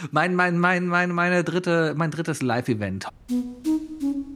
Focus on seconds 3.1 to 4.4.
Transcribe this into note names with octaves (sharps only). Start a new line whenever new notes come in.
B3
D#4
C#4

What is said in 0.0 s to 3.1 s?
Mein, mein, mein, mein, meine dritte, mein drittes Live-Event.